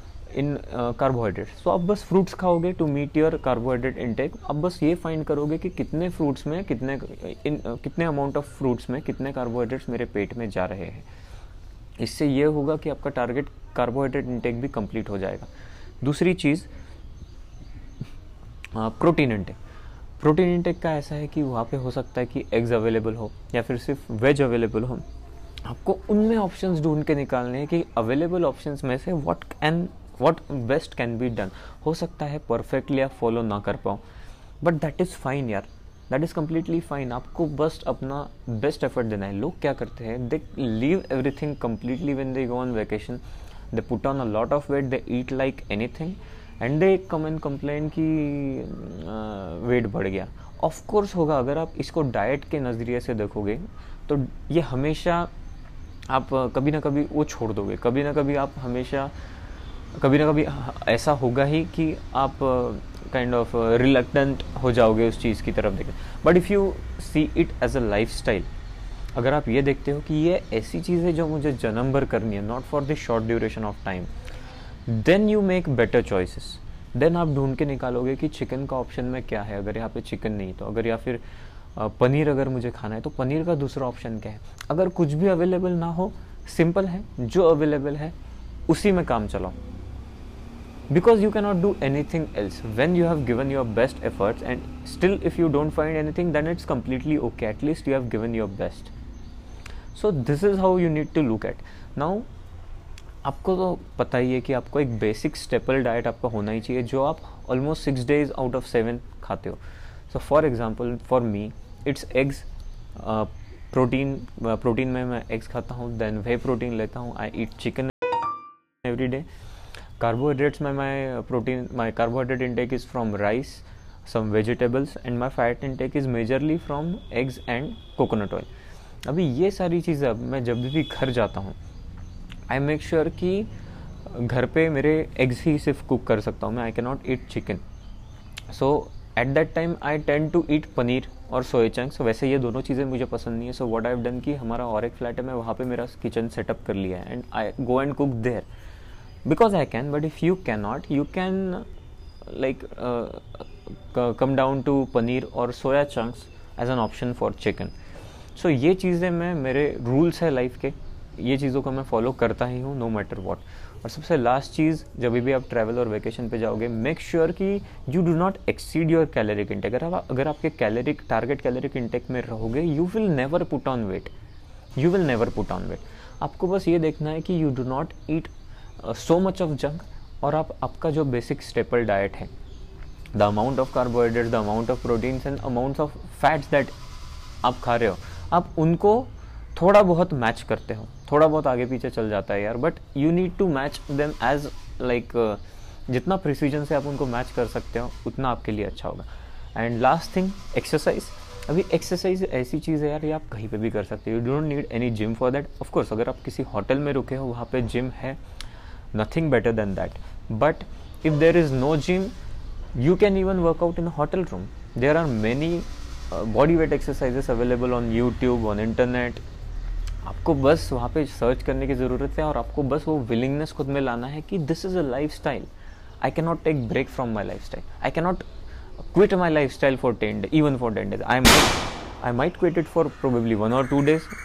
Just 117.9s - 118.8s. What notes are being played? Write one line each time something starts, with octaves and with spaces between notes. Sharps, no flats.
B4
A#5
D6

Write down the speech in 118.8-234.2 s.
every day carbohydrates में my protein my carbohydrate intake is from rice some vegetables and my fat intake is majorly from eggs and coconut oil अभी ये सारी चीज़ें अब मैं जब भी घर जाता हूँ आई मेक श्योर कि घर पे मेरे एग्स ही सिर्फ़ कुक कर सकता हूँ मैं I can not eat chicken so at that time I tend to eat paneer. और सोए चंक्स वैसे ये दोनों चीज़ें मुझे पसंद नहीं है। So what I have done कि हमारा और एक फ्लैट है, मैं वहाँ पे मेरा किचन सेटअप कर लिया है। And I go and cook there because I can but if you can not you can like come down to paneer और soya chunks as an option for chicken so ये चीज़ें मैं, मेरे rules है life के। ये चीज़ों को मैं फॉलो करता ही हूँ नो मैटर वॉट और सबसे लास्ट चीज़, जब भी आप ट्रैवल और वेकेशन पे जाओगे मेक श्योर कि you do not exceed your caloric intake अगर आप, अगर आपके कैलोरिक टारगेट कैलोरिक इंटेक में रहोगे you will never put on weight you will never put on weight आपको बस ये देखना है कि you do not eat so much of junk और आप, आपका जो बेसिक स्टेपल डाइट है the amount of carbohydrate the amount of proteins and amount of fats that आप खा रहे हो, आप उनको थोड़ा बहुत मैच करते हो। थोड़ा बहुत आगे पीछे चल जाता है यार but you need to match them as like जितना प्रिसीजन से आप उनको मैच कर सकते हो, उतना आपके लिए अच्छा होगा। एंड लास्ट थिंग एक्सरसाइज अभी एक्सरसाइज ऐसी चीज़ है यार, ये आप कहीं पे भी कर सकते हो। You don't need any gym for that of course अगर आप किसी होटल में रुके हो, वहाँ पे जिम है nothing better than that but if there is no gym you can even work out in hotel room there are many body weight exercises available on YouTube on internet आपको बस वहाँ पे सर्च करने की ज़रूरत है और आपको बस वो विलिंगनेस खुद में लाना है कि this is a lifestyle I can not take break from my lifestyle I can not quit my lifestyle for 10 days even for 10 days. I might i might quit it for probably one or two days.